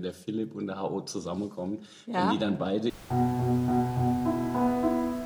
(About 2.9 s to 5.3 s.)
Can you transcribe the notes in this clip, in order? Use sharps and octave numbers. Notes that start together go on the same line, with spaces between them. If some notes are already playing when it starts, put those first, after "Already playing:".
B2
B2
B2
B2
E4
B3
E4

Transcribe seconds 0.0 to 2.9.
der Philipp und der H.O. zusammenkommen. Ja. Wenn die dann beide